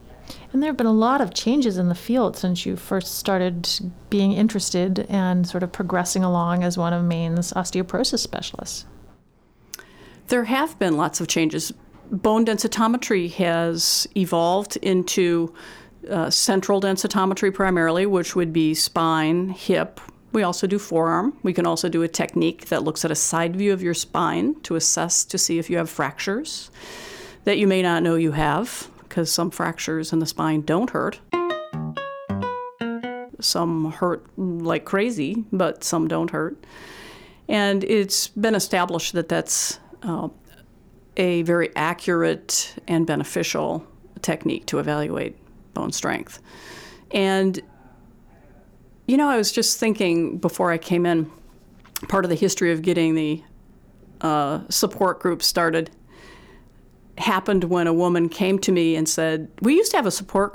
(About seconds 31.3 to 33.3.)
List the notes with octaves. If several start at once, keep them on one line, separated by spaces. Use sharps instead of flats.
F4
D#5
D#2
C#5
G2
B4
A#3
B3